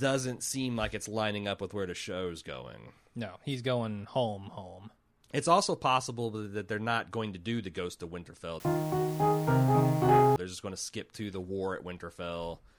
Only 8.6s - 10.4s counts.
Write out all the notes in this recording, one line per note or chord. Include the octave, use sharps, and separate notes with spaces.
D#3 F4
D#3 F#4
D#3 G#4
C3 A#4
G#4
D#3
C3 F#4
G#4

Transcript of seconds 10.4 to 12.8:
They're just going to skip to the war at Winterfell,